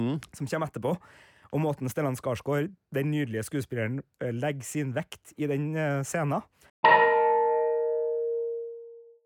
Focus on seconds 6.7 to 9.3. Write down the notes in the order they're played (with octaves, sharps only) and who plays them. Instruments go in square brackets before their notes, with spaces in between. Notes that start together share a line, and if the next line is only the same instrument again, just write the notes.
[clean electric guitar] A#4 D#5 A5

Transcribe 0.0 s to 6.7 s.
som kommer etterpå. Og måten Stellan Skarsgård, den nydelige skuespilleren, eh, legger sin vekt i den eh, scenen,